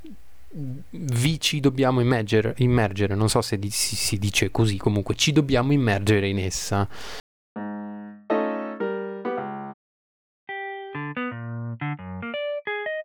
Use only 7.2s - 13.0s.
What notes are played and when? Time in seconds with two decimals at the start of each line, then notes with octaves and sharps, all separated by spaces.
7.56 G#2
8.30 A3 C#4 D#4 F4 A4 D#5
8.80 G3 A#4
9.25 B3 G4
9.37 C#2
10.49 G4
10.95 D3
11.17 B3
11.31 A#2
11.81 D3
11.99 F#2
12.22 A#3
12.34 D5
12.67 G#4
12.86 D#5